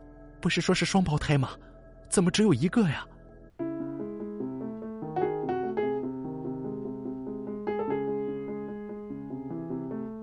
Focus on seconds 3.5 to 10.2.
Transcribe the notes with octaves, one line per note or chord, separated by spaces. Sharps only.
C#3 E4
C#3
G#3
G#3
C3
A3
A3
D#3
F#4
D#3 G#4
C3
F#4
A3
G#4
C3
C3
D#3
C3
G#3
C3
C3
G#3
G#3
G#3 G#4
A4
C#3 G#4
G#3
C#3
G#3
G#3
G#3
C#3
C3
E3
C3
A3